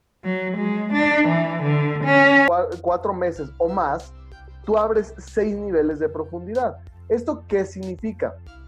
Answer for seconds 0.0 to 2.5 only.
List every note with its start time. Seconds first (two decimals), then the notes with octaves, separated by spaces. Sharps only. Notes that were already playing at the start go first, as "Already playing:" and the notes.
0.24 F#3
0.58 G#3
0.93 D4
1.29 E3
1.62 D3
2.05 C#4